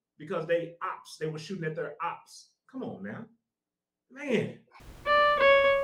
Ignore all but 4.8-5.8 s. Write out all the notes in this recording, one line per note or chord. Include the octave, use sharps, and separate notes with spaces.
D5
C#5